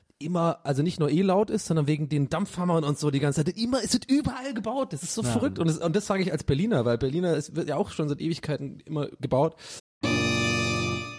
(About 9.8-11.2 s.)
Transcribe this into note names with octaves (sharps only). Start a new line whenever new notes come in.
F#1 A#2 D4 D5 D#6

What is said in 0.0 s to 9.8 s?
immer, also nicht nur eh laut ist, sondern wegen den Dampfhammern und so die ganze Zeit, immer, es wird überall gebaut. Das ist so verrückt. Und das, und das sage ich als Berliner, weil Berliner ist, wird ja auch schon seit Ewigkeiten immer gebaut.